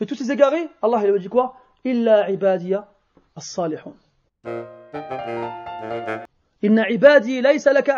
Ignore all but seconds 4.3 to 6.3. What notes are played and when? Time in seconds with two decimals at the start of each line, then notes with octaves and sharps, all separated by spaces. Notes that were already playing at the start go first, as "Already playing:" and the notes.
4.45 A#2 C5 D#5
4.94 D3 D#5 G5
5.10 C3 G5
5.18 D5 F5
5.26 A#2
5.37 A#5
5.42 F5 A5
5.66 F5 A5
5.81 A2
5.91 A#2 D5 F5
6.07 A2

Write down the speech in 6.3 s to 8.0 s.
Inna ibadi laysa laka